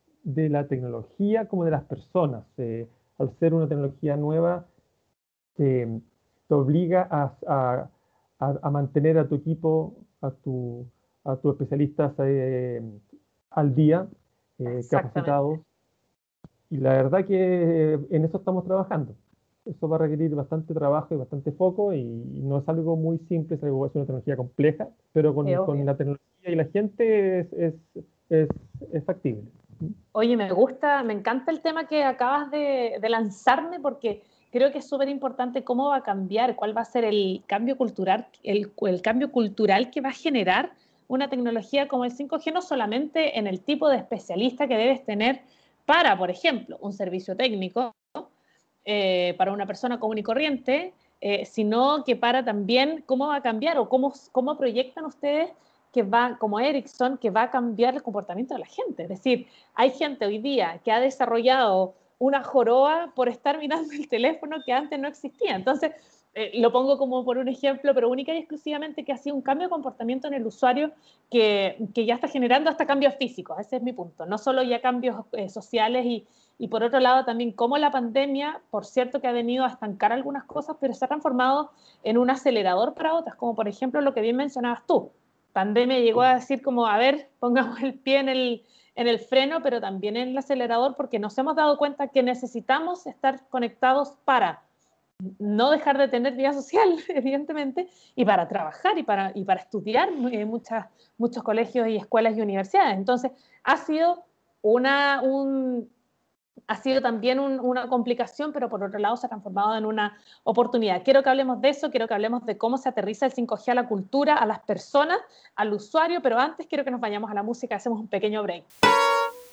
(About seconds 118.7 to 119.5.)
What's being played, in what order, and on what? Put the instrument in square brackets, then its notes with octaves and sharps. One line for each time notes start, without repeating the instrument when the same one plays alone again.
[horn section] A#4 C#5 [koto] B4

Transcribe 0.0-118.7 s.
de la tecnología como de las personas. Eh, al ser una tecnología nueva, te obliga a, a, a, mantener a tu equipo, a tu, a tus especialistas al día, capacitados y la verdad que en eso estamos trabajando. Eso va a requerir bastante trabajo y bastante foco y no es algo muy simple, es, algo, es una tecnología compleja, pero con, con la tecnología y la gente es, es, es, es, factible. Oye, me gusta, me encanta el tema que acabas de, lanzarme porque creo que es súper importante cómo va a cambiar, cuál va a ser el cambio cultural, el, el cambio cultural que va a generar una tecnología como el 5G, no solamente en el tipo de especialista que debes tener para, por ejemplo, un servicio técnico, eh, para una persona común y corriente, eh, sino que para también cómo va a cambiar o cómo, cómo proyectan ustedes que va, como Ericsson, que va a cambiar el comportamiento de la gente. Es decir, hay gente hoy día que ha desarrollado una joroba por estar mirando el teléfono que antes no existía. Entonces, eh, lo pongo como por un ejemplo, pero única y exclusivamente que ha sido un cambio de comportamiento en el usuario que, que ya está generando hasta cambios físicos, ese es mi punto, no solo ya cambios eh, sociales y, y, por otro lado también cómo la pandemia, por cierto que ha venido a estancar algunas cosas, pero se ha transformado en un acelerador para otras, como por ejemplo lo que bien mencionabas tú. Pandemia llegó a decir como, a ver, pongamos el pie en el, en el freno, pero también en el acelerador porque nos hemos dado cuenta que necesitamos estar conectados para no dejar de tener vida social, evidentemente, y para trabajar y para, y para estudiar en muchas, muchos colegios y escuelas y universidades. Entonces, ha sido, una, un, ha sido también una complicación, pero por otro lado se ha transformado en una oportunidad. Quiero que hablemos de eso, quiero que hablemos de cómo se aterriza el 5G a la cultura, a las personas, al usuario, pero antes quiero que nos vayamos a la música, hacemos un pequeño break,